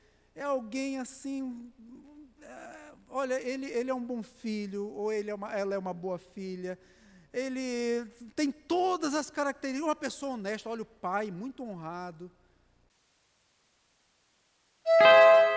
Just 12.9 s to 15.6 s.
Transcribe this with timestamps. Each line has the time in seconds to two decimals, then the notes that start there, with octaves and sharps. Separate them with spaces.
14.86 E5
15.01 G#4 C5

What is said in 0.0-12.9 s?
é alguém assim. É, olha, ele, ele é um bom filho, ou ele é uma, ela é uma boa filha, ele tem todas as características, uma pessoa honesta, olha o pai, muito honrado,